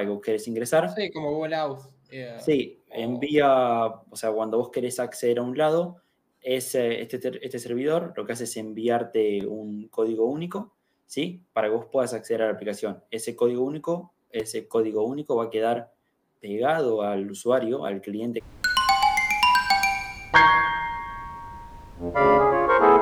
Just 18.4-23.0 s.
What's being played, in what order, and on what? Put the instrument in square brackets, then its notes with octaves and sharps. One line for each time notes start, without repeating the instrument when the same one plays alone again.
[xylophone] F#6
C6
G5
G#5
C7
D7
B5
G6
G5
D7
[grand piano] A#5 C#6 G6 G#6 C7
[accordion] F2
D2 C#3 D5 F5 B5
G#4
F4 C#5
A#4 C5 C#6
A3 B3 E4 G#4 A4